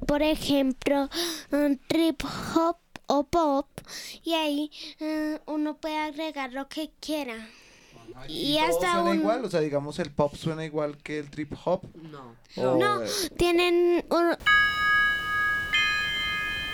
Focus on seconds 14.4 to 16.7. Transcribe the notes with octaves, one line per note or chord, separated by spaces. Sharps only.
D#6 G#6 C#7 F#7
A6 C7 D#7 G7